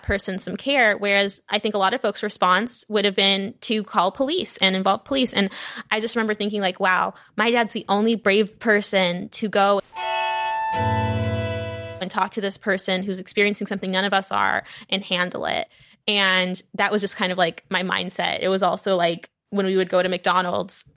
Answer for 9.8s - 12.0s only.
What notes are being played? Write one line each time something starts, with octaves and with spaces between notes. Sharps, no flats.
F#4 E5 A5
F#2 A2 E4 B4